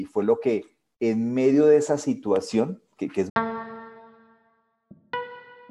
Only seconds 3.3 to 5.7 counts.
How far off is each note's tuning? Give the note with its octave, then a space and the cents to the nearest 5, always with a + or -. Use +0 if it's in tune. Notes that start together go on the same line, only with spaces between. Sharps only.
A3 +45
B4 -15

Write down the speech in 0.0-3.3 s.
fue lo que en medio de esa situación, que, que, es